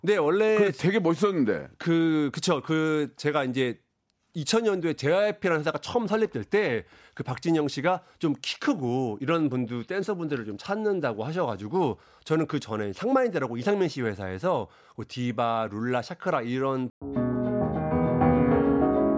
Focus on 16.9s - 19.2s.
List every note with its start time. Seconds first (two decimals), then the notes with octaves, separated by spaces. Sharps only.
17.02 C#2
17.16 B2
17.31 G#3
17.46 G#3
17.61 D#2
17.76 D#3
17.91 E2 B3
18.06 B2
18.21 D#2 B3
18.37 C#3
18.51 C#2 A#3 C#4
18.66 C#3
18.81 G#3 D#4 F#4
18.96 G#3 C#4 E4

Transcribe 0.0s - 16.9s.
네, 원래 그 되게 멋있었는데. 그, 그쵸. 그, 제가 이제 2000년도에 JYP라는 회사가 처음 설립될 때 그 박진영 씨가 좀 키 크고 이런 분들, 댄서분들을 좀 찾는다고 하셔가지고 저는 그 전에 상마인드라고 이상민 씨 회사에서 그 디바, 룰라, 샤크라 이런